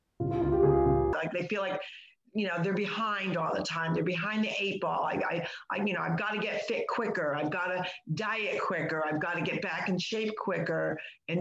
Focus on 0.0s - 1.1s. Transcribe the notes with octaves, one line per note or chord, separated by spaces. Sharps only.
C#3 F4
F4
C#2 F4
G4
C#2 G#4
C#3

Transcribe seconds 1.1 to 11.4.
Like they feel like you know they're behind all the time. They're behind the eight ball. I, I, I you know i've got to get fit quicker. I've got to diet quicker. I've got to get back in shape quicker and